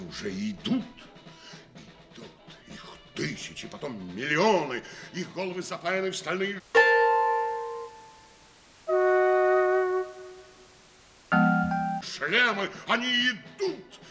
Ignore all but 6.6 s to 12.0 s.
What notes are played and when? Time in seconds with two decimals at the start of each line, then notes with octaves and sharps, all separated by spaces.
6.75 A#4 C5 A5
8.89 F#4 D#5
11.32 F3 G#3 B3 F#5 G5 F6
11.71 G5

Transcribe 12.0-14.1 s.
шлемы, они идут,